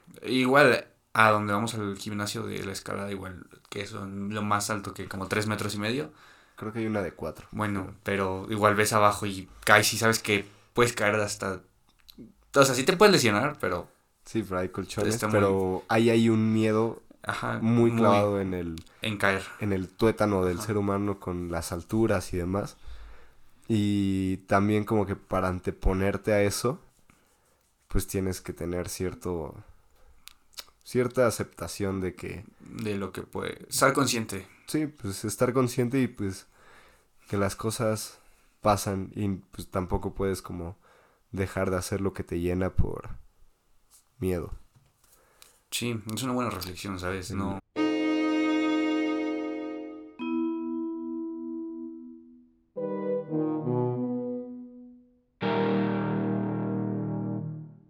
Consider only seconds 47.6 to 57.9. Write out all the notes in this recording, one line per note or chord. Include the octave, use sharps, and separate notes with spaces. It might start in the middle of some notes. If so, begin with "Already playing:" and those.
F2 D#4
B3 E4
D#3 G3 B4
A#2 D#3
B2
B3
A#2 D#3 G3 A#4